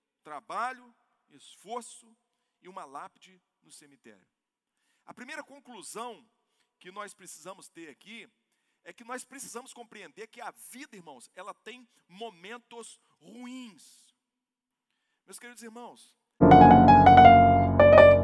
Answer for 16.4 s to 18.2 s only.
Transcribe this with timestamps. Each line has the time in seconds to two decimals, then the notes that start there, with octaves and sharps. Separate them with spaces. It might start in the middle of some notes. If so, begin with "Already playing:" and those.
Already playing: F#1 F#2 D3 F3 A#3
16.51 F#5
16.61 G#5
16.71 F#5
16.88 G#5
17.06 F#5
17.17 F#5
17.25 F5
17.80 D5
17.93 D#5
17.98 D5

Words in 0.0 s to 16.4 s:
trabalho, esforço e uma lápide no cemitério. A primeira conclusão que nós precisamos ter aqui é que nós precisamos compreender que a vida, irmãos, ela tem momentos ruins. Meus queridos irmãos,